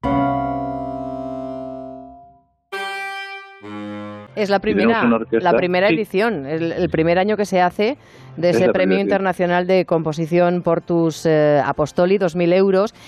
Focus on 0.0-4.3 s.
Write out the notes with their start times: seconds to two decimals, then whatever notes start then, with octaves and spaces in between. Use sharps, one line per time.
0.04 C2 C3 B3 C#4 F5 B5
2.72 G4
3.62 G#2